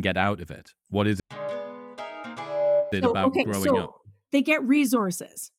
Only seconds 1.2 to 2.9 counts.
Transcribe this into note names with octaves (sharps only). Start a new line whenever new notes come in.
D3 D#3 G#3
G#3 B3 B4
D#4 G#4 A#4 E5
A#3 C4 D#4
D3 D4 E4 G#4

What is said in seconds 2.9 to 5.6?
it so, about okay, growing so up? They get resources,